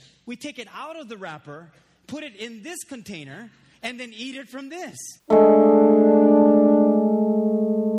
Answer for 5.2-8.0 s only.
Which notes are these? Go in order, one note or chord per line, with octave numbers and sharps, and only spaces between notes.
G#3 A3 D4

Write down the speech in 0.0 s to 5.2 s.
We take it out of the wrapper, put it in this container, and then eat it from this.